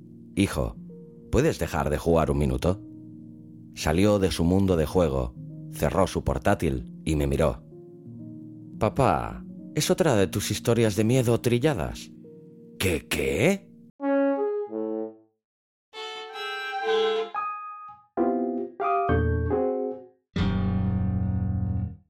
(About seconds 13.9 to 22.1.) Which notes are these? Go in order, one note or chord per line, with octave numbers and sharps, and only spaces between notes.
C#4
G#4
A2
F#4 A4
G#4 G5 E6
G#3 F4 A4
G#5 D#6
B3 C4 E4 F4 G4
G4 F5 D6 D#6
E2 A#2 D4 A4 C#6 G6
C4 F#4 G#4
D#1 F#2 D#3 G3